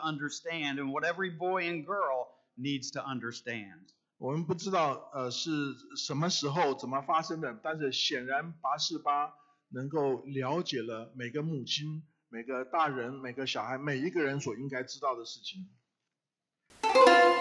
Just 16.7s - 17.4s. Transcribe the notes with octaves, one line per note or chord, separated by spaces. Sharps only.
A4
G4
C5
B4
F4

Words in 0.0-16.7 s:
understand, and what every boy and girl needs to understand. 我们不知道呃是什么时候怎么发生的，但是显然拔示巴能够了解了每个母亲、每个大人、每个小孩、每一个人所应该知道的事情。